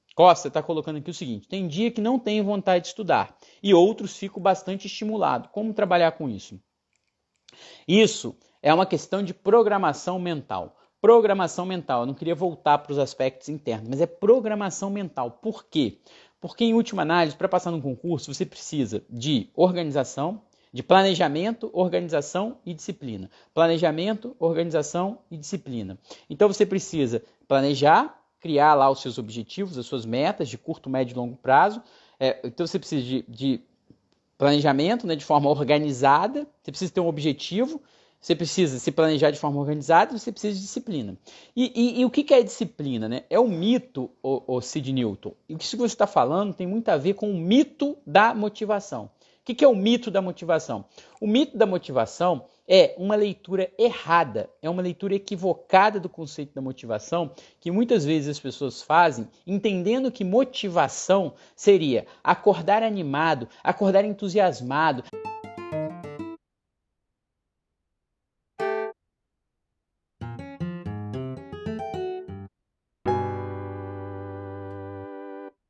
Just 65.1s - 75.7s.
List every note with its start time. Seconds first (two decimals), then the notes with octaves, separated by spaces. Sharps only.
65.13 A4
65.25 A5
65.44 F5
65.57 F4
65.72 D#3
65.89 F3
66.03 D3
66.19 E4
68.60 A3 G4
70.21 A#2
70.39 C#4
70.60 F3
70.86 G#2
71.13 C3
71.37 C#4
71.52 G#4
71.66 A3
71.79 G5
71.94 F#4
72.28 G2
73.06 G2 B2 D4 G4 B4 G#5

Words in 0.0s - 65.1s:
Costa está colocando aqui o seguinte: tem dia que não tenho vontade de estudar e outros fico bastante estimulado. Como trabalhar com isso? Isso é uma questão de programação mental. Programação mental, eu não queria voltar para os aspectos internos, mas é programação mental. Por quê? Porque, em última análise, para passar num concurso, você precisa de organização, de planejamento, organização e disciplina. Planejamento, organização e disciplina. Então você precisa planejar, criar lá os seus objetivos, as suas metas de curto, médio e longo prazo. É, então você precisa de, de planejamento né, de forma organizada, você precisa ter um objetivo, você precisa se planejar de forma organizada e você precisa de disciplina. E, e, e o que, é disciplina? Né? É o mito, o, o Sid Newton. E o que você está falando tem muito a ver com o mito da motivação que, que é o mito da motivação? O mito da motivação é uma leitura errada, é uma leitura equivocada do conceito da motivação, que muitas vezes as pessoas fazem, entendendo que motivação seria acordar animado, acordar entusiasmado,